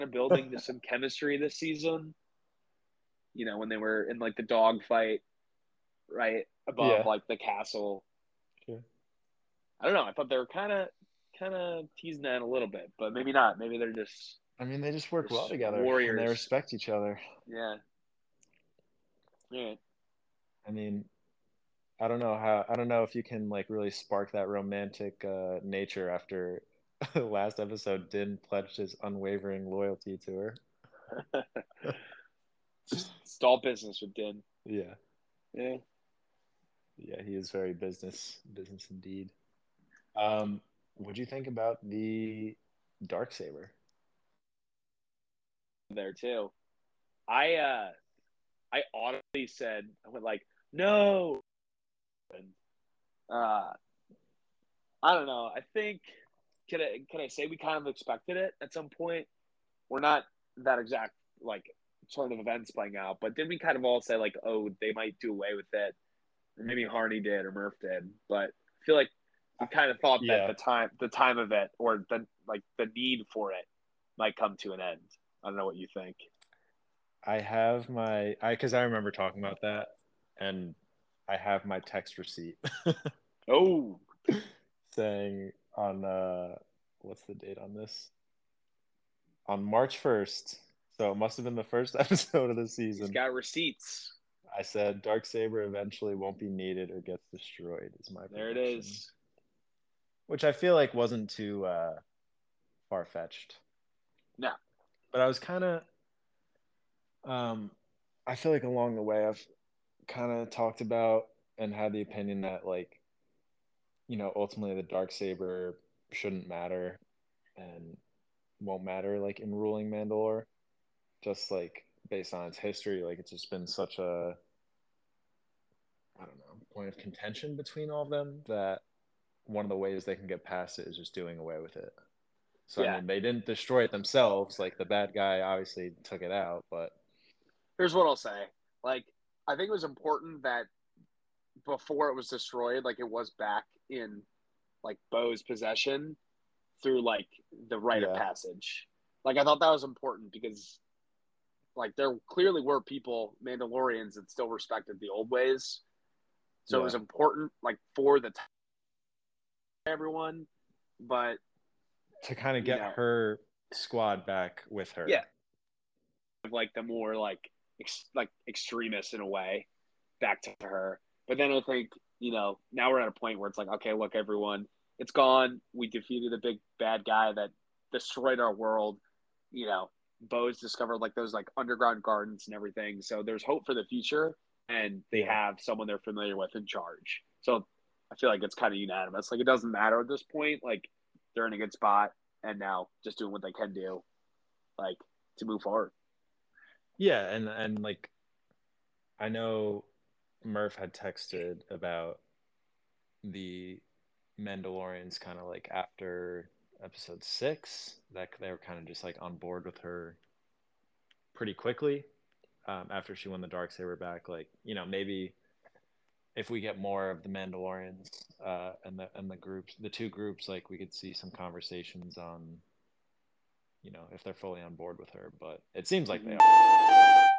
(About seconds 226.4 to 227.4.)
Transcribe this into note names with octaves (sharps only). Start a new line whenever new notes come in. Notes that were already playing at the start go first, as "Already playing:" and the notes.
Already playing: A5
G5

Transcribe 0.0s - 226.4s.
of building to some chemistry this season. You know, when they were in like the dog fight, right above Yeah. like the castle. Sure. I don't know. I thought they were kind of kind of teasing that a little bit, but maybe not. Maybe they're just I mean, they just work Just well together. And warriors. they respect each other. yeah. Yeah. I mean, I don't know how. I don't know if you can like really spark that romantic uh, nature after last episode. Din pledged his unwavering loyalty to her. It's all business with Din. Yeah, Yeah. yeah, he is very business, business indeed. Um, what do you think about the dark saber? There too. I uh I audibly said I went like, no and Uh, I don't know. I think can I can I say we kind of expected it at some point? We're not that exact like turn of events playing out, but did we kind of all say like, oh, they might do away with it? Maybe Harney did or Murph did, but I feel like we kind of thought Yeah. that the time the time of it or the like the need for it might come to an end. I don't know what you think. I have my I because I remember talking about that, and I have my text receipt Oh, saying on uh what's the date on this? On March first. So it must have been the first episode of the he's season. got receipts. I said Dark Saber eventually won't be needed or gets destroyed. Is my There it prediction. is. Which I feel like wasn't too uh, far fetched. No. but I was kind of, um, I feel like along the way I've kind of talked about and had the opinion that like, you know, ultimately the dark saber shouldn't matter and won't matter like in ruling Mandalore, just like based on its history. Like it's just been such a, I don't know, point of contention between all of them that one of the ways they can get past it is just doing away with it. So Yeah. I mean, they didn't destroy it themselves. Like the bad guy obviously took it out, but Here's what I'll say. Like, I think it was important that before it was destroyed, like it was back in like Bo's possession through like the rite of passage. Like I thought that was important because like there clearly were people, Mandalorians, that still respected the old ways. So it was important like for the time everyone. But to kind of get Yeah. her squad back with her. Yeah. like the more like ex- like extremists in a way back to her. But then I think you know now we're at a point where it's like okay, look, everyone, it's gone. We defeated a big bad guy that destroyed our world. You know, Bo's discovered like those like underground gardens and everything. So there's hope for the future, and they have someone they're familiar with in charge. So I feel like it's kind of unanimous. Like it doesn't matter at this point. Like they're in a good spot, and now just doing what they can do, like to move forward. Yeah, and and like I know Murph had texted about the Mandalorians kind of like after episode 6 that they were kind of just like on board with her pretty quickly um, after she won the dark saber back like you know maybe if we get more of the Mandalorians uh, and the and the groups the two groups like we could see some conversations on you know if they're fully on board with her but it seems like they Mhm.